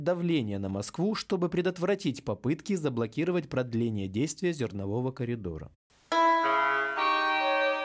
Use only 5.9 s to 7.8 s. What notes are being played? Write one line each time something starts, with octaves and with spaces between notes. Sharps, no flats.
E4
C#3
D#4 G4 C#6
C#5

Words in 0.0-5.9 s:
давление на Москву, чтобы предотвратить попытки заблокировать продление действия зернового коридора.